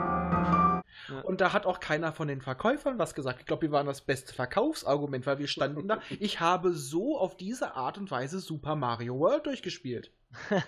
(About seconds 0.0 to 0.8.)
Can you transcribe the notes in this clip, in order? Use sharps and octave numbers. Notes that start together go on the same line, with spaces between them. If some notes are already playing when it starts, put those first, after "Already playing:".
Already playing: D#2 F3 D6 D#6
F3 D#6
D6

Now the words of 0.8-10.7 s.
Ja. Und da hat auch keiner von den Verkäufern was gesagt. Ich glaube, wir waren das beste Verkaufsargument, weil wir standen da. Ich habe so auf diese Art und Weise Super Mario World durchgespielt.